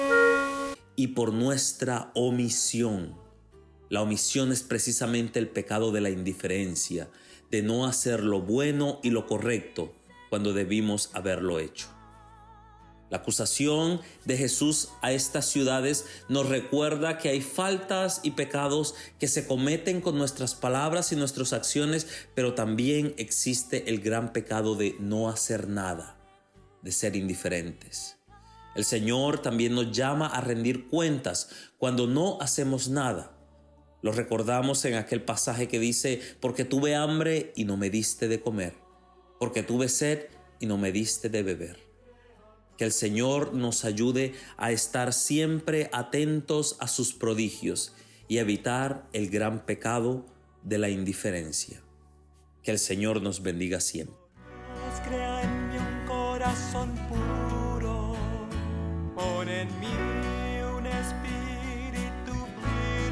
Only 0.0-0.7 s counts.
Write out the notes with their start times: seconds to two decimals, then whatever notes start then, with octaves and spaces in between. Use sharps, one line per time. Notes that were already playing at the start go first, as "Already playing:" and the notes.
Already playing: C#4
0.10 A#4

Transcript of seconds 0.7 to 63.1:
y por nuestra omisión. La omisión es precisamente el pecado de la indiferencia, de no hacer lo bueno y lo correcto cuando debimos haberlo hecho. La acusación de Jesús a estas ciudades nos recuerda que hay faltas y pecados que se cometen con nuestras palabras y nuestras acciones, pero también existe el gran pecado de no hacer nada, de ser indiferentes. El Señor también nos llama a rendir cuentas cuando no hacemos nada. Lo recordamos en aquel pasaje que dice, porque tuve hambre y no me diste de comer, porque tuve sed y no me diste de beber. Que el Señor nos ayude a estar siempre atentos a sus prodigios y evitar el gran pecado de la indiferencia. Que el Señor nos bendiga siempre.